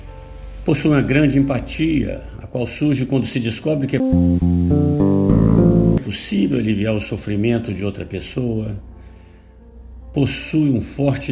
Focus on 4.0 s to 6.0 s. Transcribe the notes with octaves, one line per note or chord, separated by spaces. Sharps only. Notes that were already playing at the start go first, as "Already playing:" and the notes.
Already playing: C4
F2
F2
D3
G2
A1
F3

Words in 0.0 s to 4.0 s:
possui uma grande empatia, a qual surge quando se descobre que é